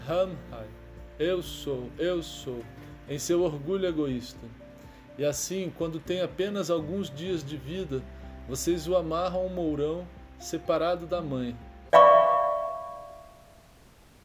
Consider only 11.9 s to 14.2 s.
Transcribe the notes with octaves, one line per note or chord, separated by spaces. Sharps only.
D5 E5 F5 B5 C#6 D6